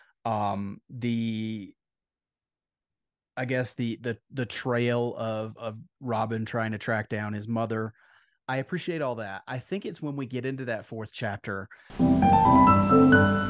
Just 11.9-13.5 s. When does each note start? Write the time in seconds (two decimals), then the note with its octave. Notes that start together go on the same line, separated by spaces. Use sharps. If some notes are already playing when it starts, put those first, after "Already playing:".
11.99 E2 C3 E3 G3
12.22 F#1 G5
12.33 A5
12.45 E2 C3 E3 G3 B5
12.55 B5
12.67 G2 E6
12.89 D3 A3 C4 E6
13.12 G2 F#6